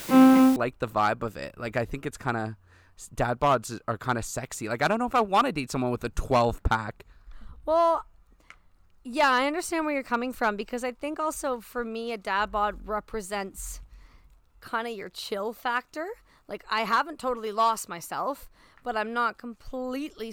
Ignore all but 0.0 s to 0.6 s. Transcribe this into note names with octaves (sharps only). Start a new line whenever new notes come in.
C4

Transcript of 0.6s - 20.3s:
like the vibe of it. Like I think it's kind of dad bods are kind of sexy. Like I don't know if I want to date someone with a 12 pack. Well, yeah, I understand where you're coming from because I think also for me, a dad bod represents kind of your chill factor. Like, I haven't totally lost myself, but I'm not completely